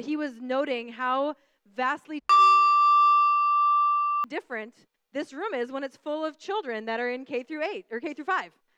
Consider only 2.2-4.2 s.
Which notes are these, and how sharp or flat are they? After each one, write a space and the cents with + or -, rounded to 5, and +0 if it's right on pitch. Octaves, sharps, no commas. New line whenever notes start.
D6 +0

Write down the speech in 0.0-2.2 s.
he was noting how vastly